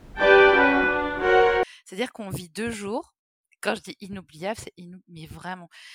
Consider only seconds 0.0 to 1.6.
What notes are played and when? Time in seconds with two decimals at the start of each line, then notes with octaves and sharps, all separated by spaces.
0.19 D4 G4 B4 D5 G5 A5
0.52 C#4 F#4 B4
0.83 D4
1.20 F#4 A#4 C5 C#5 F#5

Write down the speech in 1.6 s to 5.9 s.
C'est-à-dire qu'on vit deux jours quand je dis inoubliable, c'est inoubliable, mais vraiment.